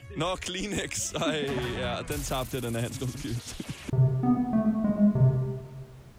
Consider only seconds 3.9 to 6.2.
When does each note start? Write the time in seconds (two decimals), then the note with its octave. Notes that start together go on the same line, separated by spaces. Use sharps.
3.93 C3
4.23 B3
4.53 A3
4.84 G#3
5.15 C3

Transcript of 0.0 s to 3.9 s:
Nå, Kleenex. Ej, ja, den tabte den her handskerumskift.